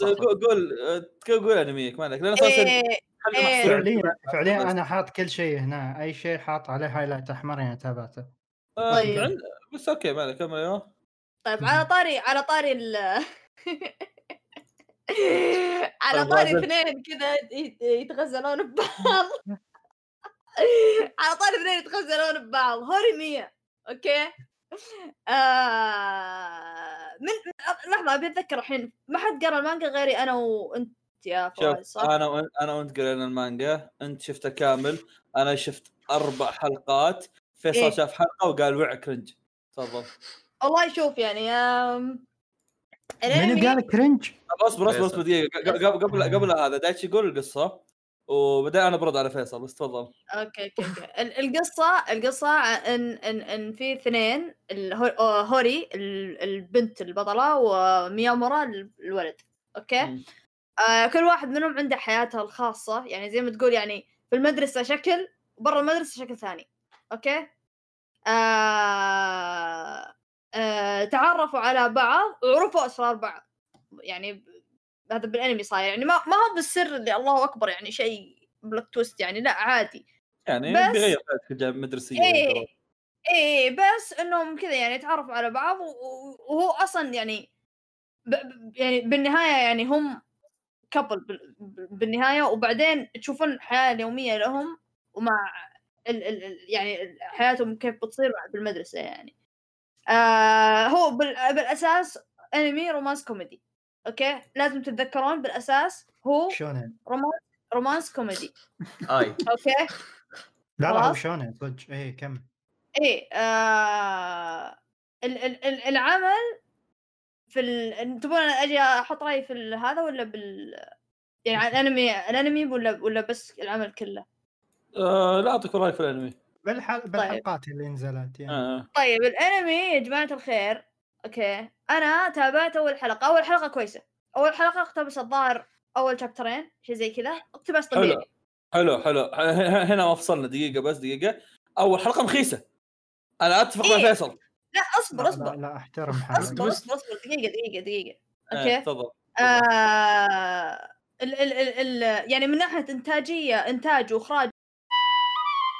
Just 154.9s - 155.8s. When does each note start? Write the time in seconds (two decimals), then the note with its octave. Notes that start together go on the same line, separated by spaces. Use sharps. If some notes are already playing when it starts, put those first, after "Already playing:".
Already playing: B5
155.36 D#6
155.44 D6
155.53 C#6
155.61 C6